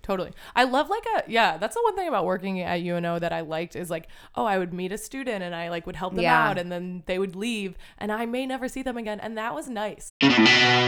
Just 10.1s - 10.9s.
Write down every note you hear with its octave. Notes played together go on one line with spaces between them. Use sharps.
C#3
B2
A2
B2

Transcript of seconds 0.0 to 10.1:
Totally. I love like a yeah, that's the one thing about working at UNO that I liked is like, oh, I would meet a student and I like would help them Yeah. out and then they would leave and I may never see them again. And that was nice.